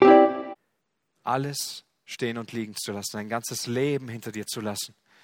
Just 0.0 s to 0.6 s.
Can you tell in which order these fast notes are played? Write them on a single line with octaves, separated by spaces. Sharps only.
G4 C4 E4 D5